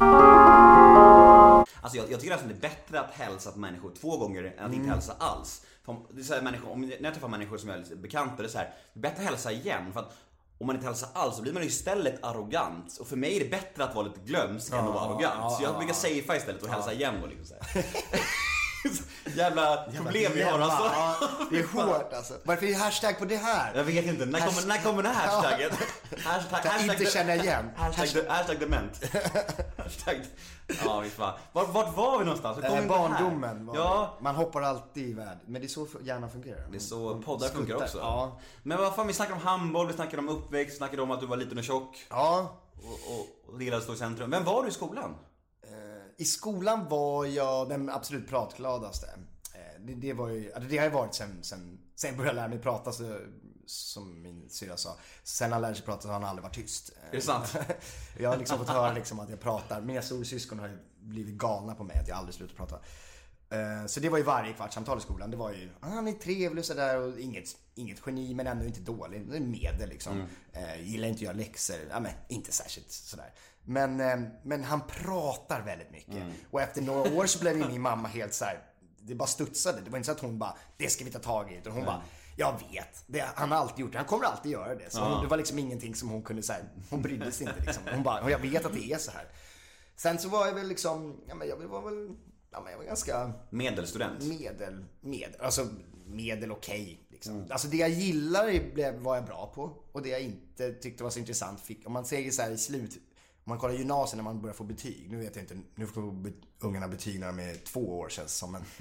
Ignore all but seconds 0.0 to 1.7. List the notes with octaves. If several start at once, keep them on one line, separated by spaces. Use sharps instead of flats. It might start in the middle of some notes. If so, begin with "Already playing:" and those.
Already playing: A#3 G4
C#4
G#4
F4
F4
A#3
F3 G4
G#3
F3
G#4
G#3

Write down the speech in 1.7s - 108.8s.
Alltså jag, jag tycker nästan det är bättre att hälsa på människor två gånger än att Mm. inte hälsa alls. För om, det är så här, människor, om, när jag träffar människor som jag är lite bekanta, det är så här, det är bättre att hälsa igen. För att om man inte hälsar alls så blir man istället arrogant. Och för mig är det bättre att vara lite glömsk än att vara arrogant. så jag brukar safea istället och hälsa igen då liksom så. Jävla problem vi har alltså. Ja, det är hårt alltså. Varför är det hashtag på det här? Jag vet inte, när kommer, när kommer den här hashtaggen? Hashtag, Jag inte känner igen. Hashtag, hashtag dement. hashtag, ja visst fan. Vart, vart var vi någonstans? Kom Eh, det här? barndomen var Ja, det. Man hoppar alltid i värld. Men det är så hjärnan fungerar. det är så poddar funkar också. Ja. Men vad fan, vi snackade om handboll, vi snackade om uppväxt, vi snackade om att du var liten och tjock Ja. och, och, och gillade att stå i centrum. Vem var du i skolan? I skolan var jag den absolut pratgladaste. Eh, Det, det var ju, alltså det har ju varit sen, sen, sen jag började lära mig prata så, som min syrra sa. Sen han lärde sig prata så har han aldrig varit tyst. Är det sant? jag har liksom fått höra liksom att jag pratar. Mina storasyskon har ju blivit galna på mig att jag aldrig slutar prata. Eh, Så det var ju varje kvartssamtal i skolan. Det var ju, ah, han är trevlig och sådär och inget, inget geni men ändå inte dålig. Det är medel liksom. Eh, gillar inte att göra läxor. Ja, men inte särskilt sådär. Men, eh, men han pratar väldigt mycket. Och efter några år så blev ju min mamma helt så här. Det bara studsade. Det var inte så att hon bara, det ska vi ta tag i. Utan hon bara, jag vet. Det, han har alltid gjort det. Han kommer alltid göra det. Så hon, det var liksom ingenting som hon kunde säga. Hon brydde sig inte liksom. Hon bara, jag vet att det är så här. Sen så var jag väl liksom, ja men jag var väl, ja men jag var ganska Medelstudent. medel, medel, alltså medel okej. liksom. Alltså det jag gillar blev- var jag bra på och det jag inte tyckte var så intressant fick, om man säger så här i slut, om man kollar gymnasiet när man börjar få betyg, nu vet jag inte, nu får ungarna betyg när de är två år känns som, men